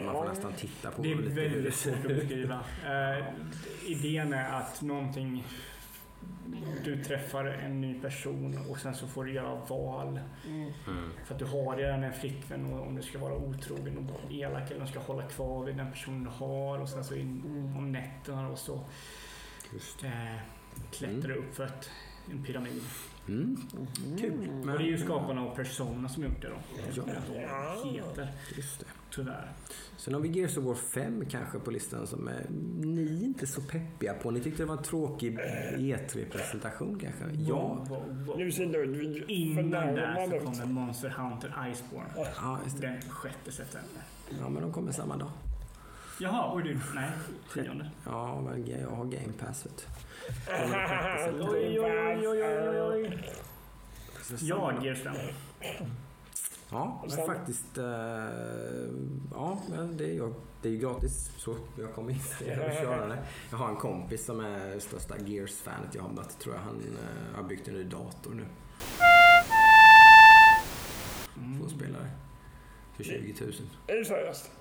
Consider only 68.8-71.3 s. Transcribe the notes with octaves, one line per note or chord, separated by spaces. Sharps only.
F5
A5